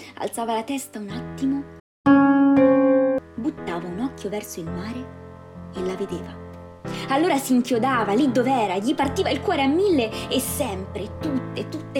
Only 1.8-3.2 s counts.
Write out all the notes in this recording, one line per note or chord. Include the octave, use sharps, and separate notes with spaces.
C#4
C4